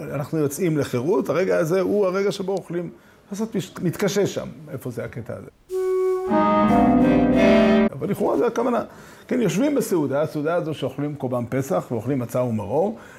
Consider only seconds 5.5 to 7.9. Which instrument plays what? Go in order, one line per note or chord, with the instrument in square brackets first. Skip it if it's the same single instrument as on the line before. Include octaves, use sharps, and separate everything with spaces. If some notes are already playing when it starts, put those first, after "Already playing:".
[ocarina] F#4
[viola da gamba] F#3 [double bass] G#3 D#4
[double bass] A#1 [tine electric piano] B3 C4 D4 [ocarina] F5
[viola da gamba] D#3 G3 [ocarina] C5
[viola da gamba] G3 A3 D#4 [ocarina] E5